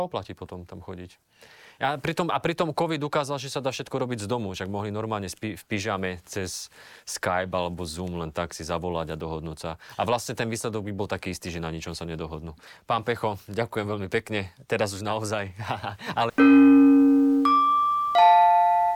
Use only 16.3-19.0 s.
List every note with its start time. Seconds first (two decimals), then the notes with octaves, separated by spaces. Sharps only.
16.38 C#4 A#4
17.45 D6
18.15 F5 A5